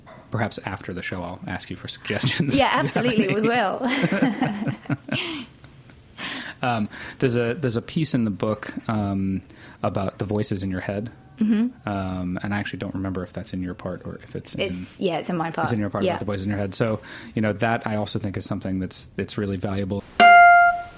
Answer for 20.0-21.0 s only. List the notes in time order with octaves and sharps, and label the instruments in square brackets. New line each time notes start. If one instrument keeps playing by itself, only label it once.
[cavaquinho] F5